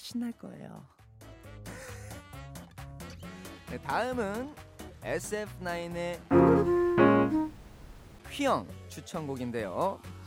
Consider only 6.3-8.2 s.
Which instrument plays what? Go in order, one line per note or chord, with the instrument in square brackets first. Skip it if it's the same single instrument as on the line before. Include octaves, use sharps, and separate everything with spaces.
[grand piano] F2 C#3 F3 A#3 [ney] F4
[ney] F#4
A#4
G#4
F4
[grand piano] A#2 G#3 C#4
[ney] D#4